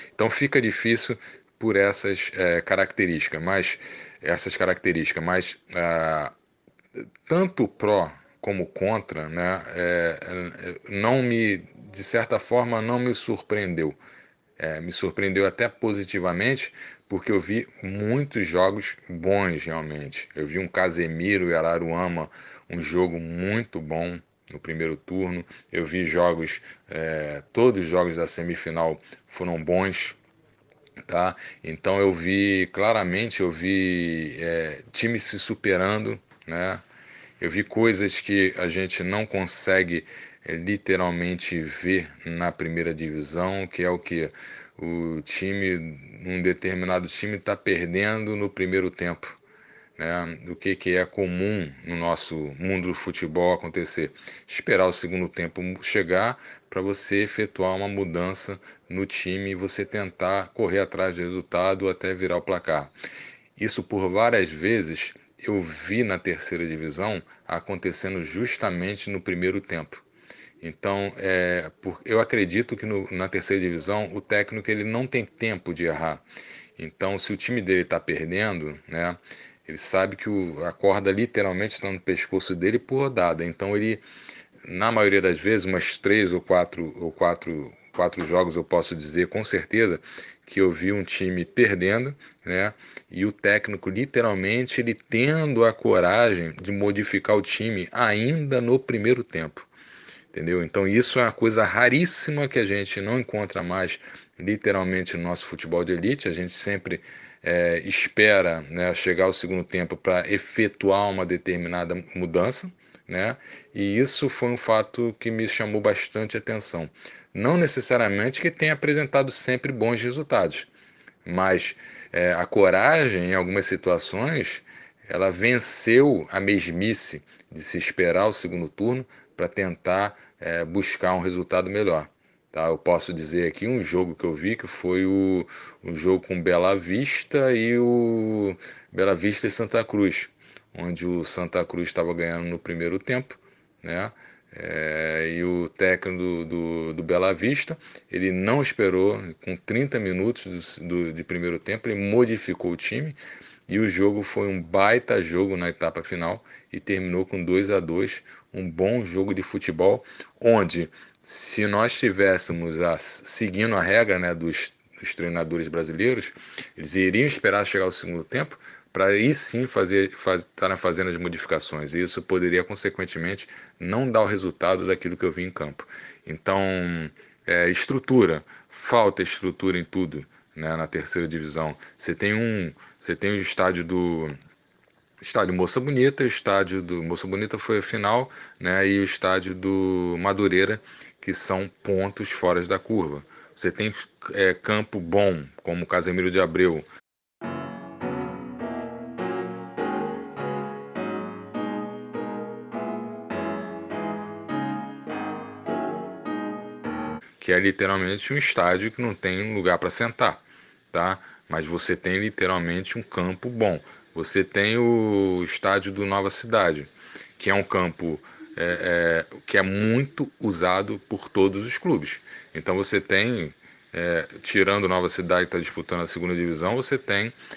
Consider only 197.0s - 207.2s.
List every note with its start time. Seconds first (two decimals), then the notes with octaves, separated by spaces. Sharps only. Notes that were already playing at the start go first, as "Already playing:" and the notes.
197.41 F#2 C#3 E3
198.00 E1 E2 C#3 F#3 B3
198.59 E2 B2 A#3 E4
199.18 A#2 F#3 A#3 C#4
199.77 D#2 D#3 G#3 C#4 F#4
200.36 C#3 G#3 C#4 F#4 B4
200.95 G#2 F#3 C#4
201.54 B2 G#3 D#4
202.13 B2 G#3 D#4 A#4
202.72 A#2 G#3 B3 E4
203.30 F#2 E3 G#3 C#4 E4
203.90 G#2 E3 G#3
204.48 C#3 G#3 D#4 G#4
205.07 G#1 G#2 D#3
205.66 D#3 F#3 C#4 E4 G#4
206.25 B2 G#3 D#4
206.84 E1 D#2 D#3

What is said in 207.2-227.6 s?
que é literalmente um estádio que não tem lugar para sentar, tá? mas você tem literalmente um campo bom. Você tem o estádio do Nova Cidade, que é um campo é, é, que é muito usado por todos os clubes. Então você tem, é, tirando Nova Cidade que está disputando a segunda divisão, você tem,